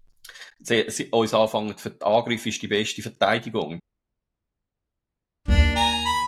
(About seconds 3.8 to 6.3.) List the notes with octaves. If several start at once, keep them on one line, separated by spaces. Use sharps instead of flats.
D#2 A#3 D4
G#5 A#5
B5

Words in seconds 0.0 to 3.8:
sie, sie, uns anfangen, der Angriff ist die beste Verteidigung.